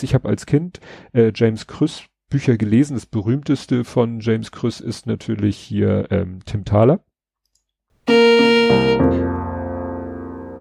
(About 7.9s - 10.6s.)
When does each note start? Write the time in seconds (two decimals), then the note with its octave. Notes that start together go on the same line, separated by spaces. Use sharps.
8.08 A#3 A#4
8.39 A#3
8.70 C2
9.00 F2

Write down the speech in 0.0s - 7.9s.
ich habe als Kind äh, James Krüss Bücher gelesen. Das berühmteste von James Krüss ist natürlich hier ähm, Tim Thaler.